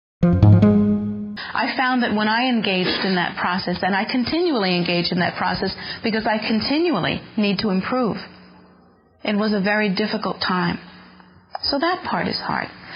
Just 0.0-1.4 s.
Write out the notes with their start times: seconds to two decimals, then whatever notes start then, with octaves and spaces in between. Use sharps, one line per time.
0.23 F3
0.33 F#2
0.42 G#2
0.52 F3
0.62 G#3